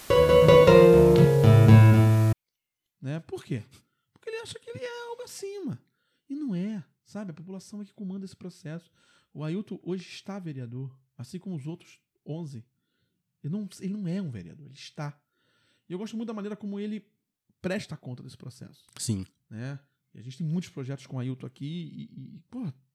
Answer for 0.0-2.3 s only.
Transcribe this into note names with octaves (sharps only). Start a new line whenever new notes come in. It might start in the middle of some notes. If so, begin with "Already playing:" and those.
B4 C#5
D#2
B4 C#5
D#3
B4 C#5
F3 A#4 C5
D2
C#3
A2
A2
A2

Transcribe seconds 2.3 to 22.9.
Né? Por quê? Porque ele acha que ele é algo acima. E não é, sabe? A população é que comanda esse processo. O Ailton hoje está vereador, assim como os outros 11. Ele não, ele não é um vereador, ele está. E eu gosto muito da maneira como ele presta conta desse processo Sim. né? E a gente tem muitos projetos com o Ailton aqui e, e, pô,